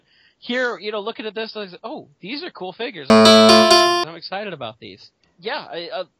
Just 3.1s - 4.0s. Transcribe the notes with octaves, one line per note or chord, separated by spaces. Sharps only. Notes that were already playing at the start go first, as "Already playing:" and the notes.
Already playing: A2
E4
F4
F4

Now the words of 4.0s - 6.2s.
I'm excited about these. Yeah, uh,